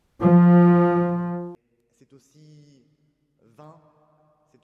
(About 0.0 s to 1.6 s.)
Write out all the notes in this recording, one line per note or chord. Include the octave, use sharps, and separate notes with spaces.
F3